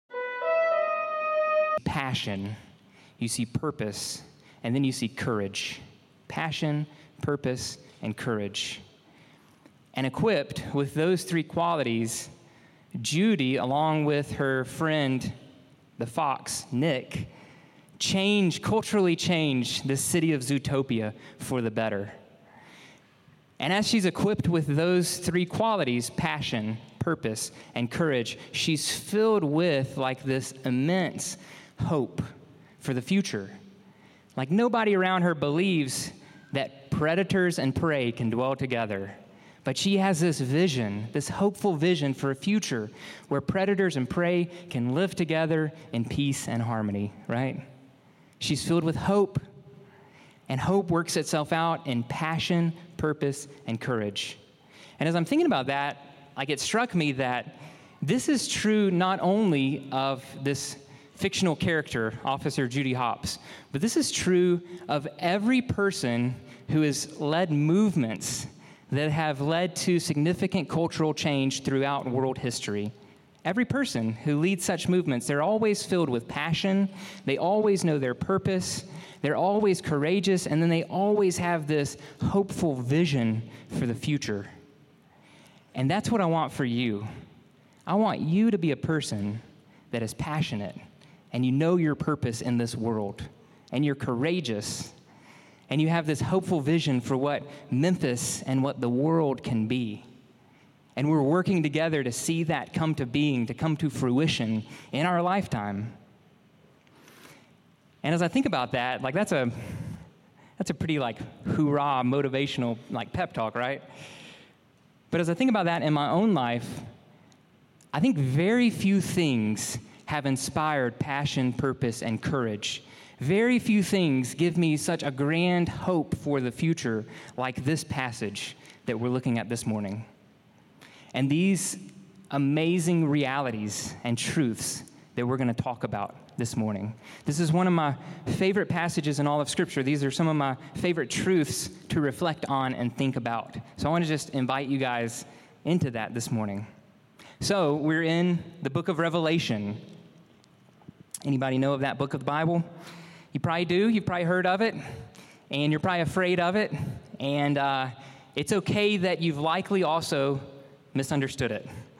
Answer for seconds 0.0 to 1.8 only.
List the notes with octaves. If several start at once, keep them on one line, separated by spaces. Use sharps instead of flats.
B4
E5
D#5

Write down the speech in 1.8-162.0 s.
passion, you see purpose, and then you see courage. Passion, purpose, and courage. And equipped with those three qualities, Judy, along with her friend, the fox, Nick, change, culturally change the city of Zootopia for the better. And as she's equipped with those three qualities passion, purpose, and courage she's filled with like this immense hope for the future. Like nobody around her believes that predators and prey can dwell together. But she has this vision, this hopeful vision for a future where predators and prey can live together in peace and harmony, right? She's filled with hope. And hope works itself out in passion, purpose, and courage. And as I'm thinking about that, like it struck me that this is true not only of this fictional character, Officer Judy Hopps, but this is true of every person who has led movements that have led to significant cultural change throughout world history. Every person who leads such movements, they're always filled with passion, they always know their purpose, they're always courageous, and then they always have this hopeful vision for the future. And that's what I want for you. I want you to be a person that is passionate and you know your purpose in this world and you're courageous and you have this hopeful vision for what Memphis and what the world can be. And we're working together to see that come to being, to come to fruition in our lifetime. And as I think about that, like that's a that's a pretty like hoorah motivational like pep talk, right? But as I think about that in my own life, I think very few things have inspired passion, purpose, and courage. Very few things give me such a grand hope for the future like this passage that we're looking at this morning. And these amazing realities and truths that we're going to talk about this morning. This is one of my favorite passages in all of Scripture. These are some of my favorite truths to reflect on and think about. So I want to just invite you guys into that this morning. So we're in the book of Revelation. Anybody know of that book of the Bible? You probably do. You've probably heard of it, and you're probably afraid of it. And uh, it's okay that you've likely also misunderstood it.